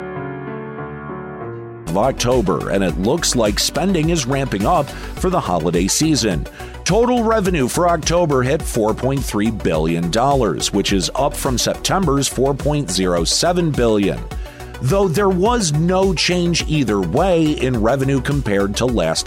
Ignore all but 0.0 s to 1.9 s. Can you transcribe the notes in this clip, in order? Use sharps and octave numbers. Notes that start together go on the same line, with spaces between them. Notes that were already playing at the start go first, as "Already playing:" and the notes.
Already playing: D2 F#3
C#3
A3
D2
F#3
A#2